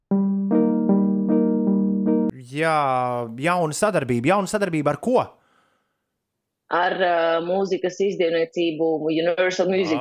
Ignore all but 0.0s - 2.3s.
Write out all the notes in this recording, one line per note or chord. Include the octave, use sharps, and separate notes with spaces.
G3
A#3 D#4 A#4
G3
A#3 D#4 A#4
G3
A#3 D#4 A#4